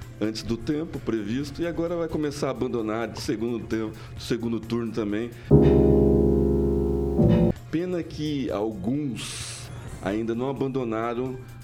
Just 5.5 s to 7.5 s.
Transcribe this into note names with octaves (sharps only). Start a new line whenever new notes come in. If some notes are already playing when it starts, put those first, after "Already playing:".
C#2 C3 D#3 G#3
A#1 A2 E3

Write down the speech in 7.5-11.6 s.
Pena que alguns ainda não abandonaram